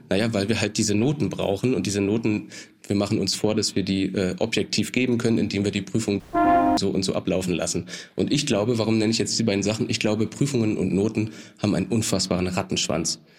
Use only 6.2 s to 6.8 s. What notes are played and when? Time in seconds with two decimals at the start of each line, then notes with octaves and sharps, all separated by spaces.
6.35 D#4 F4
6.45 C4
6.54 D#4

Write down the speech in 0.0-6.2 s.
Naja, weil wir halt diese Noten brauchen und diese Noten, wir machen uns vor, dass wir die äh, objektiv geben können, indem wir die Prüfung